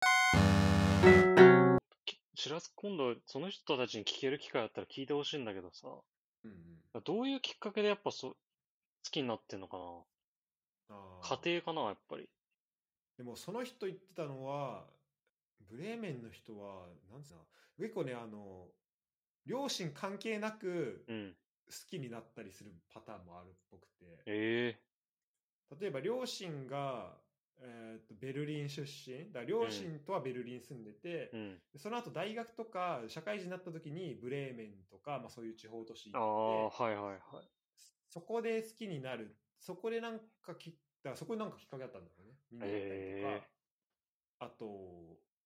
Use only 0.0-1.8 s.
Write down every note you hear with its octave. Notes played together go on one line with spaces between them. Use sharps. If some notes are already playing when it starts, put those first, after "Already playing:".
F#5 C6
E2 G2
F#3 E5
C3 F#3 C#4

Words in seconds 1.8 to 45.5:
き知らず、今度、その人たちに聞ける機会あったら聞いてほしいんだけどさ、うんうん。どういうきっかけでやっぱそう、好きになってんのかあなー。家庭かなやっぱり。でもその人言ってたのはブレーメンの人はなんつうの？結構ねあの両親関係なくうん。好きになったりするパターンもあるっぽくて、ええ。例えば両親が、えー、とベルリン出身？だ両親とはベルリン住んでて、うん。その後大学とか社会人になった時にブレーメンとか、まあ、そういう地方都市あ行ってあ、はいはいはい。そこで好きになる。そこでなんかきだそこでなんかきっかけあったんだろうね。みんなで行ったりとか、へえあと